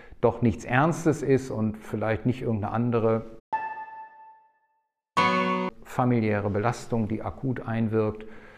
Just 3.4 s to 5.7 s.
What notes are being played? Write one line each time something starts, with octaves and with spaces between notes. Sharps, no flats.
A5
F#3 B3 C#6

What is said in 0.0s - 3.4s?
doch nichts Ernstes ist und vielleicht nicht irgendeine andere